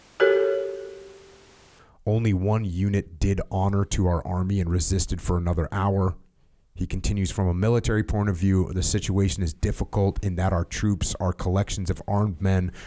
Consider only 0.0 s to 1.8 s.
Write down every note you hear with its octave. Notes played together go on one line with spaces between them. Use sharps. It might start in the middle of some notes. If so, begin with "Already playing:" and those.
F#4 G4 A4 A#4 C#5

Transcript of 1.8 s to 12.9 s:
Only one unit did honor to our army and resisted for another hour. He continues from a military point of view, the situation is difficult in that our troops are collections of armed men